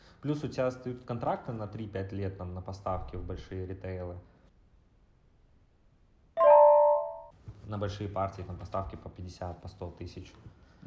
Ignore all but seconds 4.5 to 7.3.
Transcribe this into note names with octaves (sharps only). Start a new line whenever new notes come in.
D5 E5 A5 A#5 C6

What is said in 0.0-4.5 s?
Плюс у тебя стоят контракты на 3-5 лет там, на поставки в большие ритейлы,